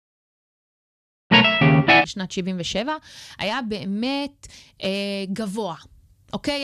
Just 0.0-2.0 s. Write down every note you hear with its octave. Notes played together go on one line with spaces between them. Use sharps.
B1 A3 A#4 B4 C#5 A#5
E5
D#2 C#3 G4
E4 D5 E5 F#5 G#5